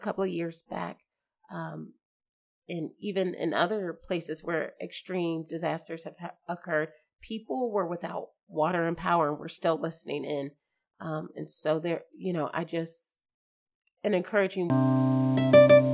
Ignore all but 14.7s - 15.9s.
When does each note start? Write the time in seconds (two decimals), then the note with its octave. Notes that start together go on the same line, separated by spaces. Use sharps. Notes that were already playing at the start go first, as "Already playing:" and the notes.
Already playing: C3 D4
15.37 E5
15.53 D5
15.69 D5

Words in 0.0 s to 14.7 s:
couple of years back, um, and even in other places where extreme disasters have ha- occurred, people were without water and power and were still listening in. Um, and so there, you know, I just, an encouraging